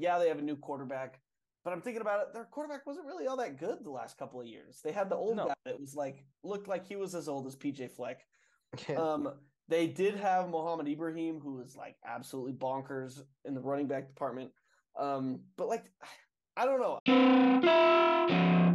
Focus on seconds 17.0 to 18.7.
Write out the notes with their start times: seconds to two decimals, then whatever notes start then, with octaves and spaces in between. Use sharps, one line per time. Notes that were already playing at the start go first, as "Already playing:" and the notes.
17.08 C4 B4
17.63 F4 E5
18.29 F3 C#4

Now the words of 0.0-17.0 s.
Yeah, they have a new quarterback. But I'm thinking about it, their quarterback wasn't really all that good the last couple of years. They had the old No. guy that was like looked like he was as old as PJ Fleck. Yeah. Um, they did have Mohamed Ibrahim, who was like absolutely bonkers in the running back department. Um, but like, I don't know.